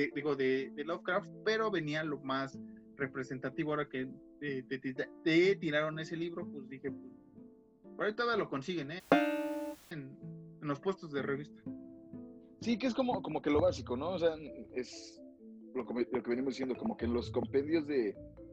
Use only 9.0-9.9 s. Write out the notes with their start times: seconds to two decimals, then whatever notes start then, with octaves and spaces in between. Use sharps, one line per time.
9.12 D4 D#4 F5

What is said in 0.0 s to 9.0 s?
digo, de, Lovecraft, pero venía lo más representativo. Ahora que eh, te, tiraron ese libro, pues dije, pues, por ahí todavía lo consiguen ¿eh?